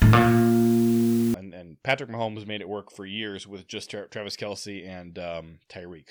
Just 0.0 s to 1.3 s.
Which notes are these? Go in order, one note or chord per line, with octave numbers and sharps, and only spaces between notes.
A2
A#2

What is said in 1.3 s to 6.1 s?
And and Patrick Mahomes made it work for years with just Tra- Travis Kelce and um, Tyreek.